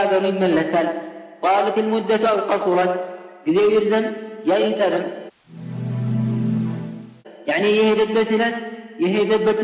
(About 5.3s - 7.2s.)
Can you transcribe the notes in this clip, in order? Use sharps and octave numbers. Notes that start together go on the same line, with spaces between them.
B2 E3 G3 A3